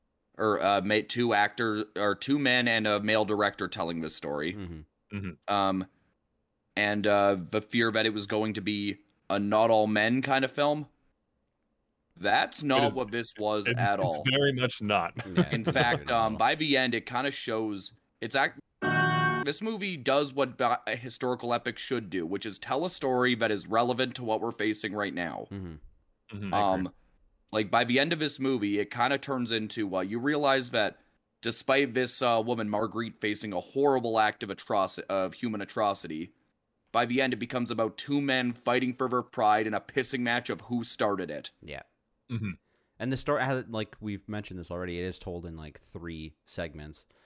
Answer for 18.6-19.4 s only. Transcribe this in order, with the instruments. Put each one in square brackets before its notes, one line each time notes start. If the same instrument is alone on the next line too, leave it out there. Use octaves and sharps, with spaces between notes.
[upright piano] A#1 [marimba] D#3 D4 [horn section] F#4 [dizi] G6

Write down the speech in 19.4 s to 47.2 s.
This movie does what a historical epic should do, which is tell a story that is relevant to what we're facing right now. Mhm. Mhm. Um, like by the end of this movie, it kind of turns into uh, you realize that despite this uh, woman Marguerite facing a horrible act of atroci- of human atrocity, by the end it becomes about two men fighting for their pride in a pissing match of who started it. Yeah. Mhm. And the story, has, like we've mentioned this already, it is told in like three segments.